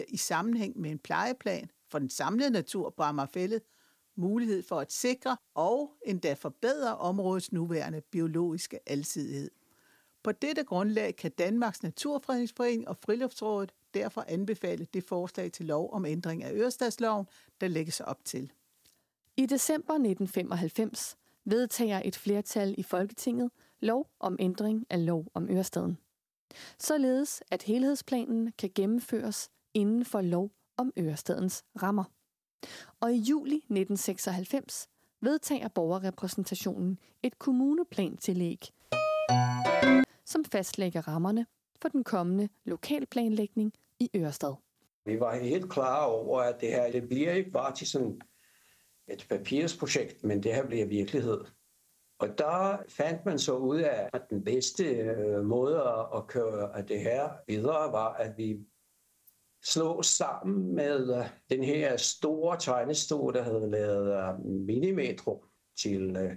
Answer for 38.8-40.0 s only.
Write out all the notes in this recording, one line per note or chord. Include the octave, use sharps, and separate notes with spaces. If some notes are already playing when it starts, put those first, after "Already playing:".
D#5
B2 F#5
F3 D4 E4
F#3 C4 E4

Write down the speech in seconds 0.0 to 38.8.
i sammenhæng med en plejeplan for den samlede natur på Amagerfællet mulighed for at sikre og endda forbedre områdets nuværende biologiske alsidighed. På dette grundlag kan Danmarks Naturfredningsforening og Friluftsrådet derfor anbefale det forslag til lov om ændring af Ørestadsloven, der lægges op til. I december 1995 vedtager et flertal i Folketinget lov om ændring af lov om Ørestaden. Således at helhedsplanen kan gennemføres inden for lov om Ørestadens rammer. Og i juli 1996 vedtager borgerrepræsentationen et kommuneplantillæg,